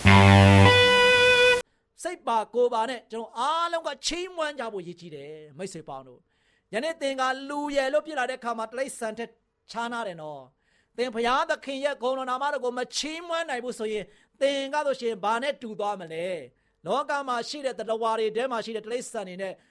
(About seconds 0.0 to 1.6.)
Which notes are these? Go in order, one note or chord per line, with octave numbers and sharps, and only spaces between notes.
G2
B4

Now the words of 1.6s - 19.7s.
စိတ်ပါကိုယ်ပါနဲ့ကျွန်တော်အားလုံးကချီးမွမ်းကြဖို့ရည်ကြီးတယ်မိတ်ဆွေပေါင်းတို့ယနေ့သင်ကလူရယ်လို့ပြလာတဲ့ခါမှာတလိษံတဲ့ခြားနာတယ်နော်သင်ဘုရားသခင်ရဲ့ဂုဏ်တော်နာမတော်ကိုမချီးမွမ်းနိုင်ဘူးဆိုရင်သင်ကဆိုရှင်ဘာနဲ့တူသွားမလဲလောကမှာရှိတဲ့တဝါတွေထဲမှာရှိတဲ့တိရစ္ဆာန်တွေနဲ့